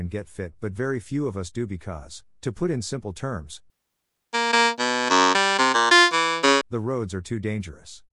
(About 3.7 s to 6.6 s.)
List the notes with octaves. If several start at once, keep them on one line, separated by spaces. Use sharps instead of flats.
A#3
A#3
B2
F#2
G3
C3
A#2
F4
E3
C#3